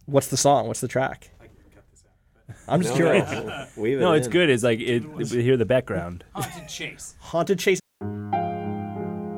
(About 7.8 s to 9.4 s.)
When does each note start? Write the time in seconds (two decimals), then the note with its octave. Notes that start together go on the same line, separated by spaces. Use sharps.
8.01 G#2
8.33 F3 G#3 F5 G5
8.64 G#2
8.96 F3 G#3